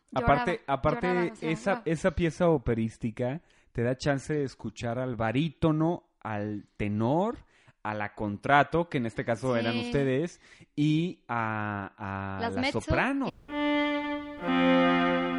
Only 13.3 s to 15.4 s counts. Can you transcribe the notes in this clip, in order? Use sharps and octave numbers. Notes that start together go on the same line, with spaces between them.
D4
F3 C4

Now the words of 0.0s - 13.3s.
Aparte, lloraba, aparte lloraba, o sea, esa, wow. esa pieza operística te da chance de escuchar al barítono, al tenor, a la contrato, que en este caso Sí. eran ustedes, y a, a Las sopranos.